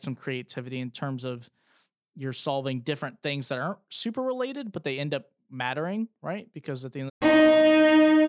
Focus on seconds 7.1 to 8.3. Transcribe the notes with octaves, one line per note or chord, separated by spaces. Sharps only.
D#4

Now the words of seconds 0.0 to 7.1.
some creativity in terms of you're solving different things that aren't super related, but they end up mattering, right? Because at the end